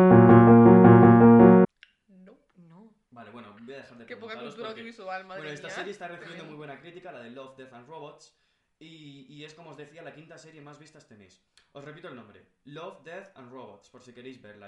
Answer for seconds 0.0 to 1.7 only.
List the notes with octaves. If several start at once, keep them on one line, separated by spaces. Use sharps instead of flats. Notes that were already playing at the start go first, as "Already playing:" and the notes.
Already playing: F#3
A#2
A#2
A#3
F#3
A#2
A#2
A#3
F#3